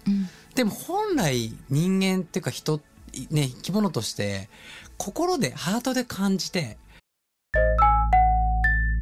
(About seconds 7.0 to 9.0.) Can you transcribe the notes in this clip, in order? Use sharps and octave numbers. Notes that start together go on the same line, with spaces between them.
A1 C5 D#5 A6
G#5 E6
F#5
A6